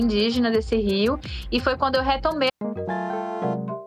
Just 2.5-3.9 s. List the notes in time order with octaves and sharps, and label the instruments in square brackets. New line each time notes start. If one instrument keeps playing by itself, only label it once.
[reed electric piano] G#3 A#3 [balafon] D#5
[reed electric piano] F#2 [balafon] F#4 A#4 D#5
[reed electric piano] F#3 G#5 A6 [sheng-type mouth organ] A3 F4
[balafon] G3 [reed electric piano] A4 G5
[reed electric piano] C3 F#3 G#3 [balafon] A#4 D5 F#5
[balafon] G4 E5 C6